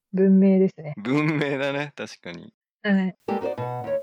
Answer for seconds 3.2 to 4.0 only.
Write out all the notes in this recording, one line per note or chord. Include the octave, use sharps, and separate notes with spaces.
G3 G#3 A#3 G4 A4 B4
D#4 F#4 B4 C5 D5
B2 F#5
D#2 C#5